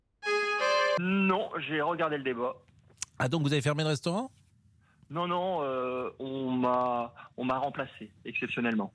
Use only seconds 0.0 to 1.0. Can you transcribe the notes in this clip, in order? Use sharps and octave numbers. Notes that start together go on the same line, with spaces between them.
G#4 G#5
C5 D5